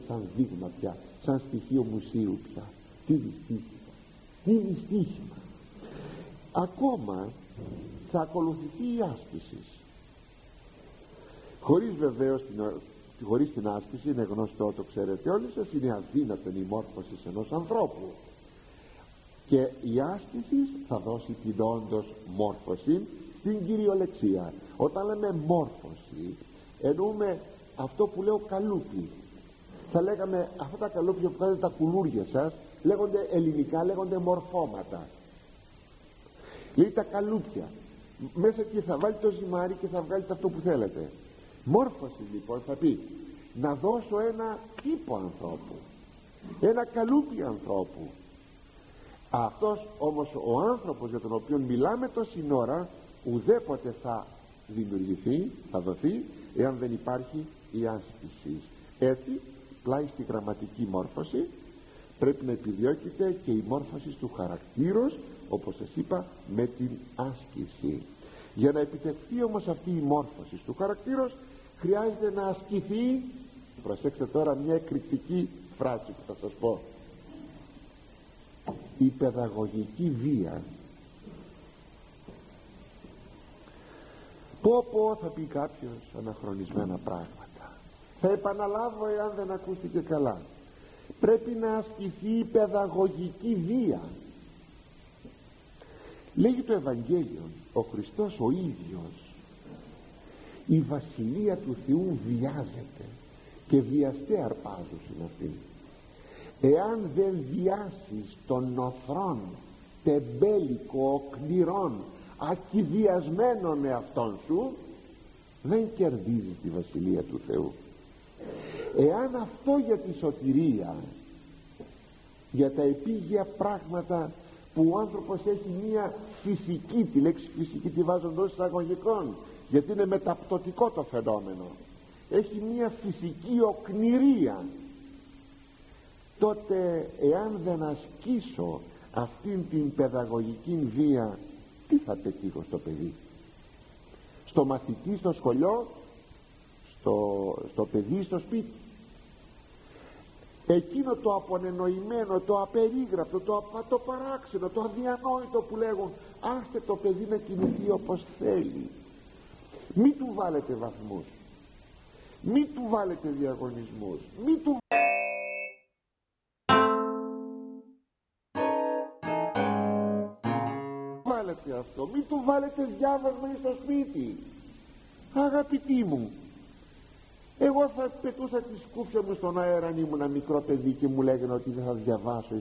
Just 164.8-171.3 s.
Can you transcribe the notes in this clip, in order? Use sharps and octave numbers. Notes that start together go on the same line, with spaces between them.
C3 G3 F5 C#7 D#7 E7
A3 C4
C#4 D#4 A4 B4 C#5
E3 D#4 A4
G#2 G3 G#3 C#4 B4 G5
A#2 C#3 C4 F4
C#3